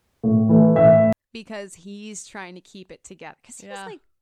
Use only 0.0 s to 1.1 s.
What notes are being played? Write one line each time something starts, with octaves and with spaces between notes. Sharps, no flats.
A2
E3 A3
A2 E5